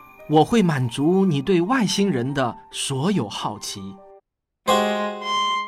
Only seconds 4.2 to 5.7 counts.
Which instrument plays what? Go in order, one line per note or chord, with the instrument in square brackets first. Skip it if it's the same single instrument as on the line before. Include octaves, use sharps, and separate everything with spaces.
[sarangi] G#3 [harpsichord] F#4 G4 C5
[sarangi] C6